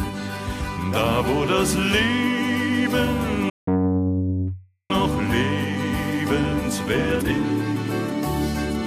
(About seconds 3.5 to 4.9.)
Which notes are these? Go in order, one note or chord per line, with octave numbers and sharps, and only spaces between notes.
F#2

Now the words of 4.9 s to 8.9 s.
noch lebenswert ist.